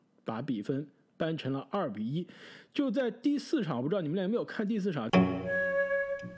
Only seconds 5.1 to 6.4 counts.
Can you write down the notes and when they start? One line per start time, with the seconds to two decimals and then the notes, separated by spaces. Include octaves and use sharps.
5.14 F#2 F#3
5.42 C#5